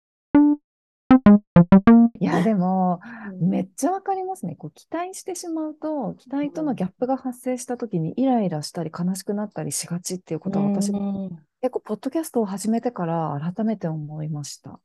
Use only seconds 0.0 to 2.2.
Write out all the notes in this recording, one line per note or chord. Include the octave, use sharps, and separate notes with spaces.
D4
C4
G#3
F3
G3
A#3